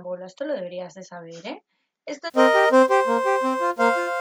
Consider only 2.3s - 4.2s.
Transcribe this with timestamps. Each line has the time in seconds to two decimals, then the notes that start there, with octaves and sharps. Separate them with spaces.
2.36 C4 A#4 D#5
2.54 G4
2.72 C4 C5
2.89 G4 C5
3.07 A#3
3.26 G4
3.43 C4
3.61 F4
3.79 A#3 C5 F5
3.97 F4